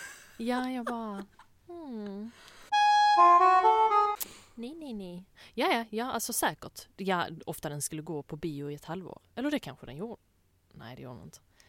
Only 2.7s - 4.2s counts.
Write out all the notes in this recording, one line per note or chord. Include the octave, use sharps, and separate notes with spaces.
G#5
F4
F#4
A4
G#4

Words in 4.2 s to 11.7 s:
Nej, nej, nej. Ja, ja, ja, alltså säkert. Ja, ofta den skulle gå på bio i ett halvår. Eller det kanske den gjorde. Nej, det gjorde den inte.